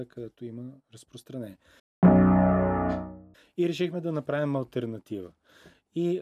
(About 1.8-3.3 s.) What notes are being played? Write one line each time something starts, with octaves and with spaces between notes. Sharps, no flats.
B1 F#2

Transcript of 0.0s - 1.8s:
където има разпространение.